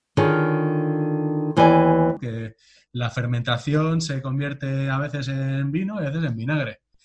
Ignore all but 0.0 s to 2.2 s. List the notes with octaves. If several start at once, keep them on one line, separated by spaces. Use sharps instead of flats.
D3 D#3 F4 G#4 C#5
D#2 E3 B3 G4 D5 G#5